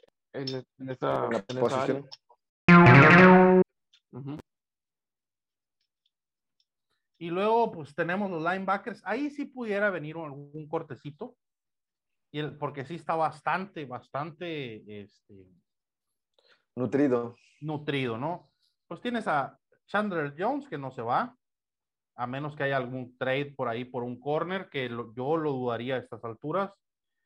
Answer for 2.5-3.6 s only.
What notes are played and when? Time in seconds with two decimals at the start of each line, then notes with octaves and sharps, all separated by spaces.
2.68 F3
2.86 B2
2.94 C#3
3.02 D#3
3.10 F3
3.18 F#3